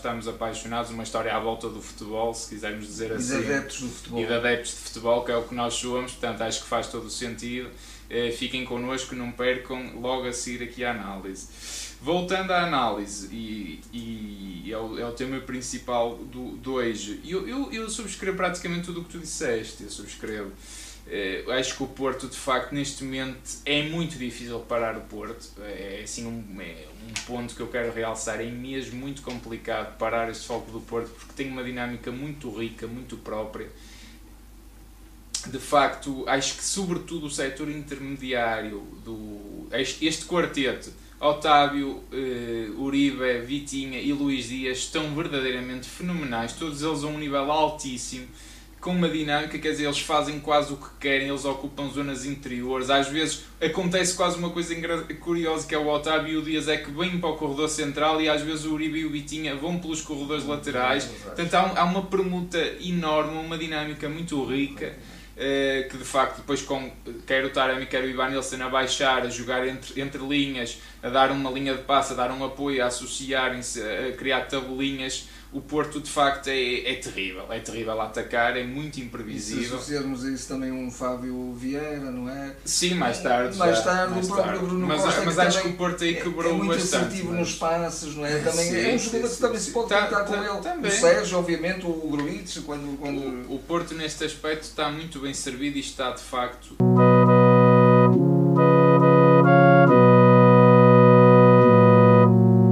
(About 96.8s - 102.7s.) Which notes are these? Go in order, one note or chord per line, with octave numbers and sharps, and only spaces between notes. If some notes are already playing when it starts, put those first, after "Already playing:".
Already playing: B2 F#3
B4 D#5
B4 D#5
C#3 F3
B4 D#5
B4 D#5
C#5 F5
B2 F#3 B4 D#5
A#2 F#3